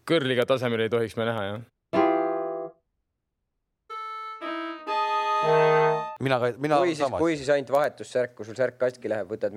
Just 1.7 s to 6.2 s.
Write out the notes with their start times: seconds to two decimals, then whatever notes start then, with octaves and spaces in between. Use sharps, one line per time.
1.93 E3 F4 G4 G#4
3.90 A4
4.41 D#4 E4
4.87 G#4 D#5 A5
5.43 D#3 A3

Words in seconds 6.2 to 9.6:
mina ka, mina kui siis, kui siis ainult vahetussärk, kui sul särk katki läheb, võtad